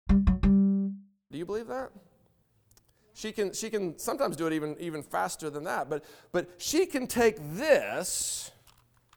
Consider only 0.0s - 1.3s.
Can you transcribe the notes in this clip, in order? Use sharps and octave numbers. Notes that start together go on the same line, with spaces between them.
G3
F#3
G3